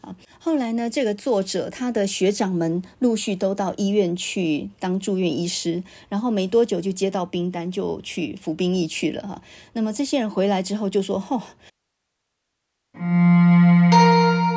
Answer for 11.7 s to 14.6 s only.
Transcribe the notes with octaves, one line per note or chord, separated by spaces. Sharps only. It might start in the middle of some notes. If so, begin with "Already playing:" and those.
F3
A#4